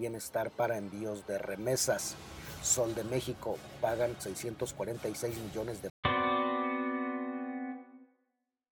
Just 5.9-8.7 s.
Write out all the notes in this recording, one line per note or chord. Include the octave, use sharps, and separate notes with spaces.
B3 C4 F#4 C5 D5